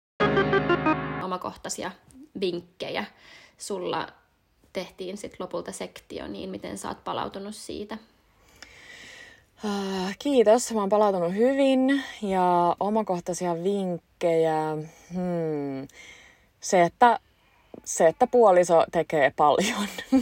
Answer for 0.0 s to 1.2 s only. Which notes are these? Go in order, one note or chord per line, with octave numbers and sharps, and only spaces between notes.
D2 C3 D#3 G#3 C#4 G#4
G4
G4
F4
D#4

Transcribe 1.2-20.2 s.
omakohtaisia vinkkejä? Sulla tehtiin sitten lopulta sektio, niin miten sä oot palautunut siitä? Ah, kiitos, mä oon palautunut hyvin ja omakohtaisia vinkkejä. Hmm. Se, että se, että puoliso tekee paljon.